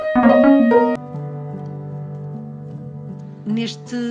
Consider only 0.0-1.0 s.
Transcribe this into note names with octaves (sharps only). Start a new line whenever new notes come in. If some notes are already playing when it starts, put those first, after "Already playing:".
Already playing: D#5
B3
A#3 C#5
B3 D#5
C#4
A#3
B3 A#4